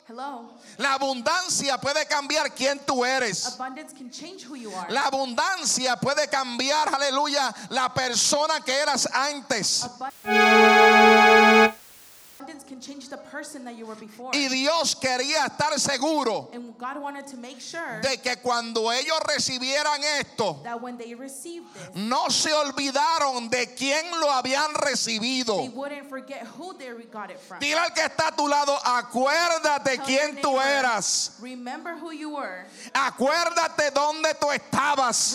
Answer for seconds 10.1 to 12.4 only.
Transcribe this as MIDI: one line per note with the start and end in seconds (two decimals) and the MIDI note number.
10.26 11.65 57
10.26 11.65 68
10.26 11.65 78
10.26 11.65 80